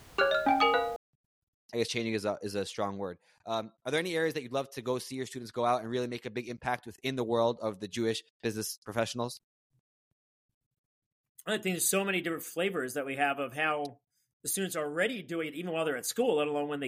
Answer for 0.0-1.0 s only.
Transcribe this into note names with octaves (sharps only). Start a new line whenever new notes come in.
G4 C#5 F6 F#6 F7
D#5 F6
C#4 G5 D7
A#4 G#5 D#6
B4 F5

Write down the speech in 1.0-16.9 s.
I guess changing is a is a strong word. Um, are there any areas that you'd love to go see your students go out and really make a big impact within the world of the Jewish business professionals? I think there's so many different flavors that we have of how the students are already doing it, even while they're at school, let alone when they